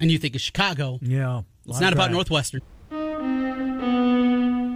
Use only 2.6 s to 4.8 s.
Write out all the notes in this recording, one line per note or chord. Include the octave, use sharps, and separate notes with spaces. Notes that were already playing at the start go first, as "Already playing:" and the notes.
D#4
C4
B3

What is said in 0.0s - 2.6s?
And you think of Chicago. Yeah. It's not about Northwestern.